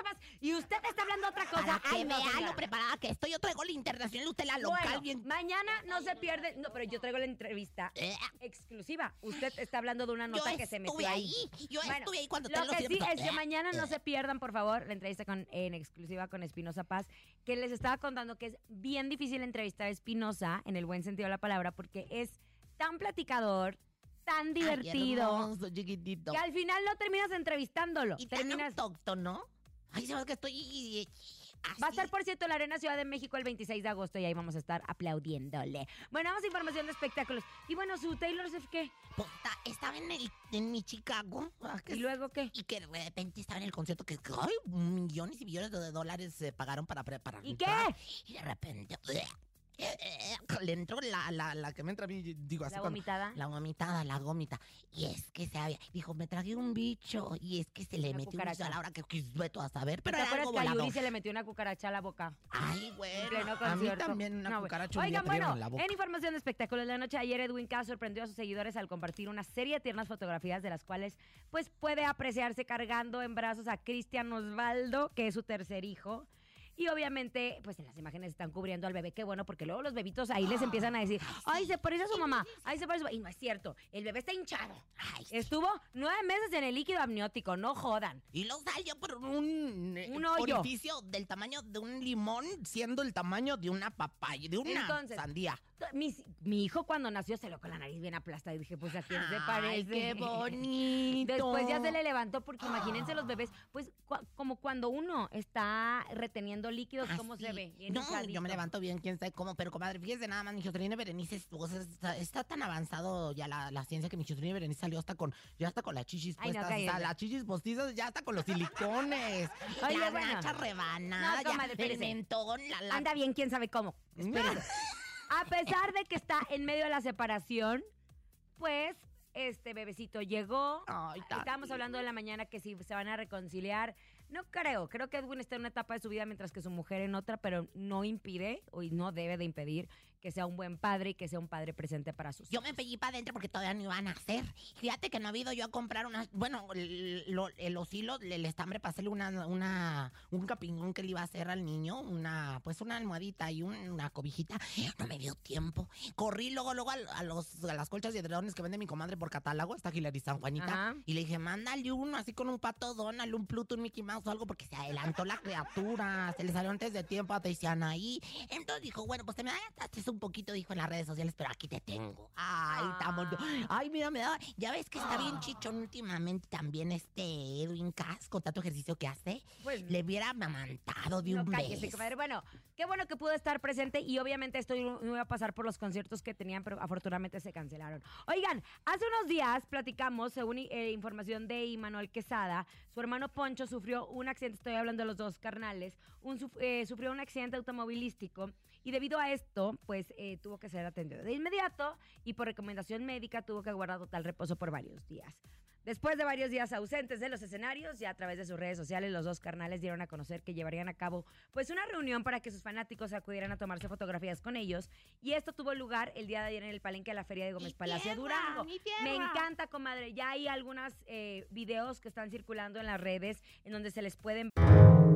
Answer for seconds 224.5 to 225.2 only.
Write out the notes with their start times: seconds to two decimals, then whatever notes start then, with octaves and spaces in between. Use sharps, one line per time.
224.56 E2
224.62 A2
224.67 G#2
224.72 D#3
224.77 D3